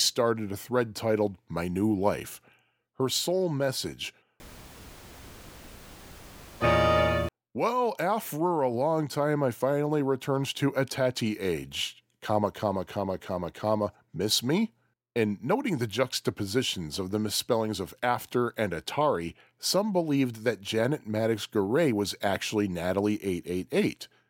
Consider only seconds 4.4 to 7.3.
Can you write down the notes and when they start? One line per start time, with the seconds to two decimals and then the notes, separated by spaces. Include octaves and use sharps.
6.62 E2 A#2 C#4 A#4 D5 D#5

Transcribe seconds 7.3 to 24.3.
well, after a long time, I finally returns to Atati age comma, comma, comma, comma, comma, miss me? In noting the juxtapositions of the misspellings of after and Atari, some believed that Janet Maddox Garay was actually Natalie 888.